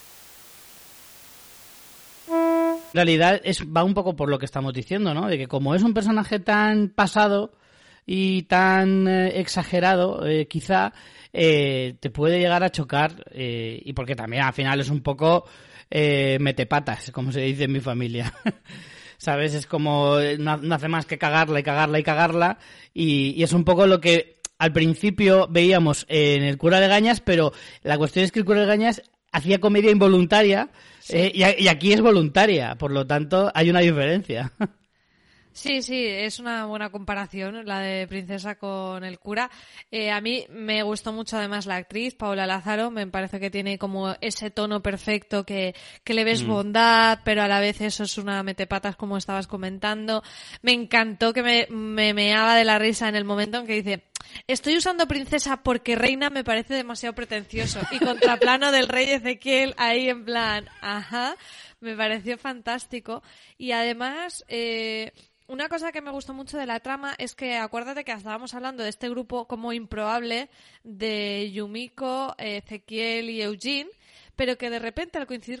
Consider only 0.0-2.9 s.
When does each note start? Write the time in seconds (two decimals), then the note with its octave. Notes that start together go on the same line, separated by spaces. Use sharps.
2.30 E4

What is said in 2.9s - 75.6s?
realidad es, va un poco por lo que estamos diciendo, ¿no? De que como es un personaje tan pasado y tan eh, exagerado, eh, quizá eh, te puede llegar a chocar eh, y porque también al final es un poco eh, metepatas, como se dice en mi familia. ¿Sabes? Es como no, hace más que cagarla y cagarla y cagarla y es un poco lo que al principio veíamos en el cura de Gañas, pero la cuestión es que el cura de Gañas hacía comedia involuntaria sí. eh, y, y, aquí es voluntaria, por lo tanto hay una diferencia. Sí, sí, es una buena comparación la de Princesa con el cura. Eh, a mí me gustó mucho además la actriz, Paula Lázaro, me parece que tiene como ese tono perfecto que, que le ves mm. bondad, pero a la vez eso es una metepatas como estabas comentando. Me encantó que me, me meaba de la risa en el momento en que dice, Estoy usando princesa porque reina me parece demasiado pretencioso. Y contraplano del rey Ezequiel ahí en plan, ajá, me pareció fantástico. Y además, eh, una cosa que me gustó mucho de la trama es que acuérdate que estábamos hablando de este grupo como improbable de Yumiko, Ezequiel y Eugene, pero que de repente al coincidir